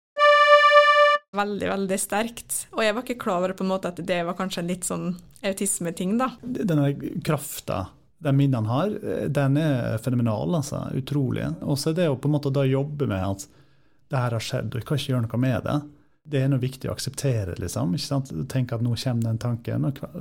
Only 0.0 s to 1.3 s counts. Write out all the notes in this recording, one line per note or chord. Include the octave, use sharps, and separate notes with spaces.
D5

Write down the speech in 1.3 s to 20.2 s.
veldig, veldig sterkt. Og jeg var ikke klar over på en måte at det var kanskje en litt sånn autismeting, da. Denne krafta den minnene har, den er fenomenal, altså. Utrolig. Og så er det jo på en måte da jobbe med at det her har skjedd, og jeg kan ikke gjøre noe med det. Det er noe viktig å akseptere, liksom. ikke sant? Tenke at nå kommer den tanken, og